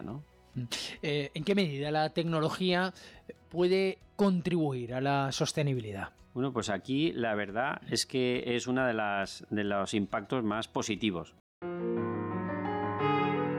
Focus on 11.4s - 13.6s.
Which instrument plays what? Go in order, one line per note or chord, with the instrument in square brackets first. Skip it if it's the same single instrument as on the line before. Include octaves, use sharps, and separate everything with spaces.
[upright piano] F3
A#3
G#2
G#2
F#3
D4
G#4
G#2
[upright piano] D3 [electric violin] G#4
[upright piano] F#3
B3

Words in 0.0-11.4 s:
¿no? Eh, ¿En qué medida la tecnología puede contribuir a la sostenibilidad? Bueno, pues aquí la verdad es que es uno de, las, de los impactos más positivos.